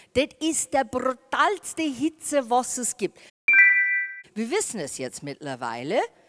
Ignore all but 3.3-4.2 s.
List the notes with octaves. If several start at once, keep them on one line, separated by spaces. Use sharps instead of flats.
D7
G6
B6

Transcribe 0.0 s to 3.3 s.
das ist der brutalste Hitze, was es gibt.